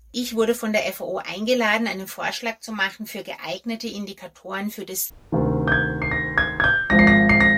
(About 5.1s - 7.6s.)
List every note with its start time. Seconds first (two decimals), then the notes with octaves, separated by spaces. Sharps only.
5.32 D2 C3 D#3
5.68 G6
5.72 G#6
6.02 C7
6.11 A#6
6.38 G#6
6.60 G#6
6.64 G6
6.90 G#1 G#2 F3 A#6
6.99 C7
7.07 A#6
7.29 C7
7.41 A#6